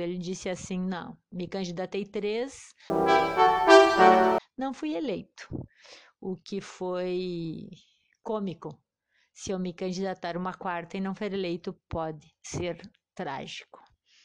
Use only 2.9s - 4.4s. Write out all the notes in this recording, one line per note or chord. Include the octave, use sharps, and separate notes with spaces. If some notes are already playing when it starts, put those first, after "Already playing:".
Already playing: F#2 E3 G3
E4 G4
F#4 A4
E4 G4
A2 F#3 A3 D4 F#4